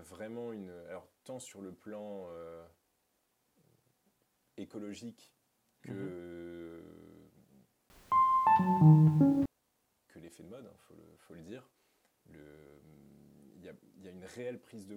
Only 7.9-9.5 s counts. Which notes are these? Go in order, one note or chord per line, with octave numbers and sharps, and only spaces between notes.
C6
A5
F#3
D#3
C#4